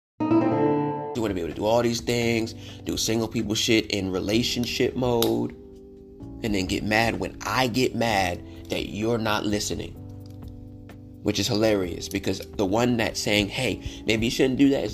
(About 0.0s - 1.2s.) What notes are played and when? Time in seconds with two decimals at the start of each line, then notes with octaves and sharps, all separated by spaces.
0.20 D#4
0.31 E4
0.41 C4
0.51 D3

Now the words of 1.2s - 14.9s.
You want to be able to do all these things, do single people shit in relationship mode, and then get mad when I get mad that you're not listening which is hilarious because the one that's saying, hey, maybe you shouldn't do that is